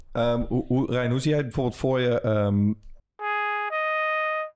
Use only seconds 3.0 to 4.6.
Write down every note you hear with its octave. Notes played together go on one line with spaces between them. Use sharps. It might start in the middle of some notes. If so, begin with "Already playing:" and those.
G#4
D#5